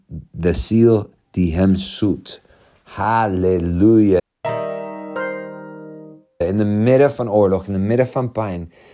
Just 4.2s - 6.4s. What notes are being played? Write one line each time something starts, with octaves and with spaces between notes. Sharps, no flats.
D#3 G3 E5 A#5
C5 A#5 F6